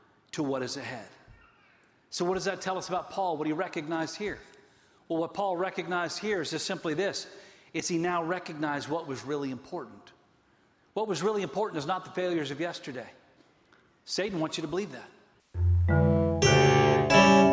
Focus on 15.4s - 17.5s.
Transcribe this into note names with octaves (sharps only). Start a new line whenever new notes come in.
F2
D3 E3 G#3
D2 A2 C#3 G4 F#6
G3 C#4 E4